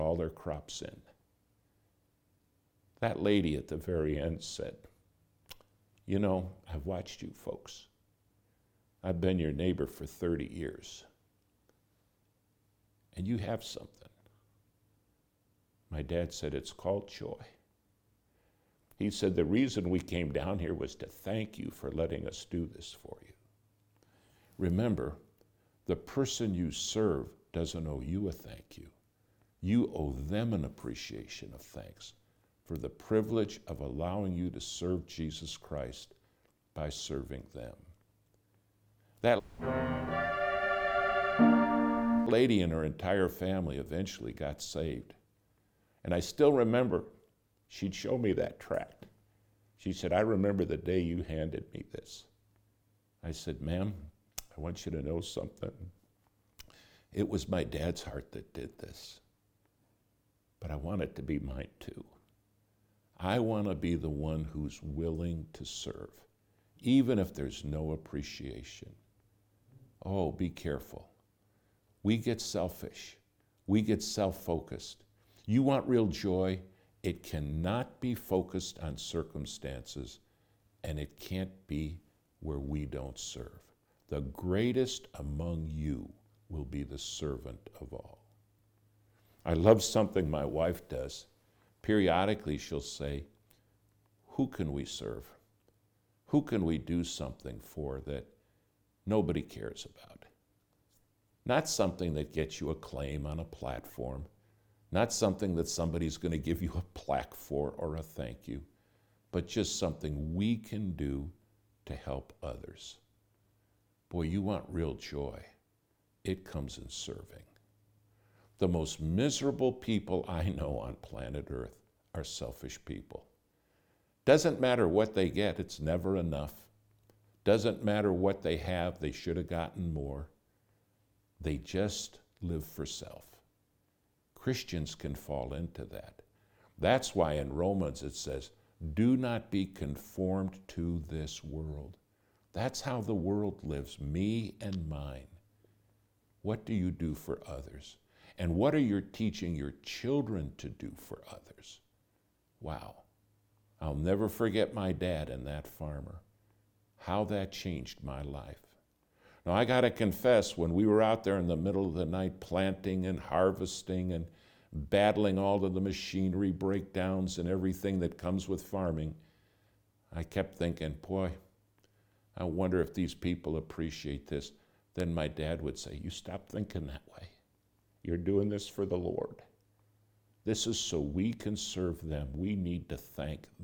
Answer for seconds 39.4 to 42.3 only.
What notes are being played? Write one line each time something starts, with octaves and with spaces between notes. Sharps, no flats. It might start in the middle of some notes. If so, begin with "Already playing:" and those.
E2 C3 D#3
G4 D5 F5
A#3 D4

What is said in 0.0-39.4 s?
all their crops in. That lady at the very end said, You know, I've watched you folks. I've been your neighbor for 30 years. And you have something. My dad said, It's called joy. He said, The reason we came down here was to thank you for letting us do this for you. Remember, the person you serve doesn't owe you a thank you. You owe them an appreciation of thanks. For the privilege of allowing you to serve Jesus Christ by serving them. That